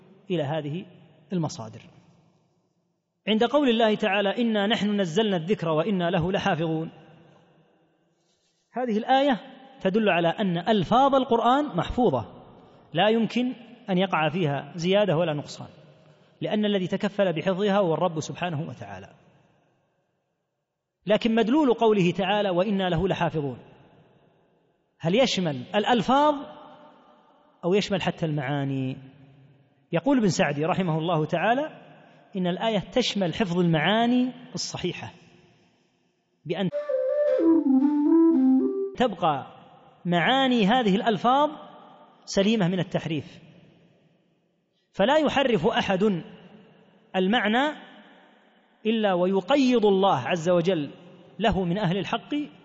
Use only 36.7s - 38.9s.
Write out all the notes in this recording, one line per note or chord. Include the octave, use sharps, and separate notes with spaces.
D5
C5
D5
C5
E4
D4
C4
D4
E4
C4
G4